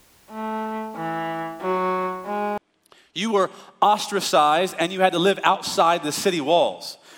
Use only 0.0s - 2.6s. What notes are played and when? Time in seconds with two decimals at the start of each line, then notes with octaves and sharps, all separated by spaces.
0.31 A3
0.96 E3
1.61 F#3
2.26 G#3